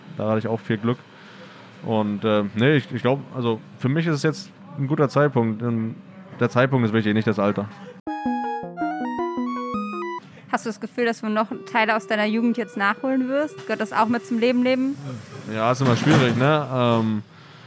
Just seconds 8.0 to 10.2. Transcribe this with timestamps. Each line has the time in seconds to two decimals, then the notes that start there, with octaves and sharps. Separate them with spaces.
8.07 D#4 G#5
8.26 B3
8.44 A#4
8.63 F3
8.76 D#4 F5
8.91 F#5
9.01 B3 A#5
9.19 F4 B5
9.37 B3
9.46 C#6
9.56 B4
9.74 G#3 D#6
9.93 F4
10.02 B5